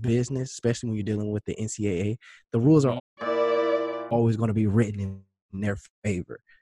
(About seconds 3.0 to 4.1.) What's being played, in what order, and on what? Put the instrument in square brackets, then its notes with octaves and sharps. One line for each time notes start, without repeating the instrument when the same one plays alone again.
[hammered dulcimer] A#2 [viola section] E4 D5